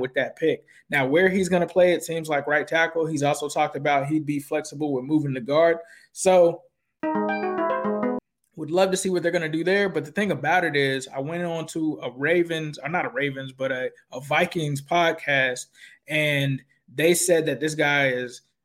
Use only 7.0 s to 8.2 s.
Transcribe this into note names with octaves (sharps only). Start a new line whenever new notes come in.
D#4
G#3
G5
F#4
E4
C5
G#3
B3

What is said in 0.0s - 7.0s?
with that pick. Now, where he's going to play, it seems like right tackle. He's also talked about he'd be flexible with moving the guard. So